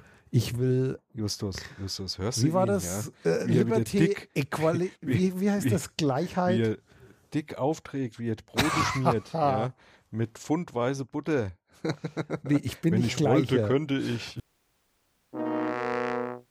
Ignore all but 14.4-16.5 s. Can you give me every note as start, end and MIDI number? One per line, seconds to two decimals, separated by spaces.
15.34 16.35 47
15.34 15.70 58
15.34 15.70 63
15.77 16.27 59
15.77 16.27 70
15.77 16.27 71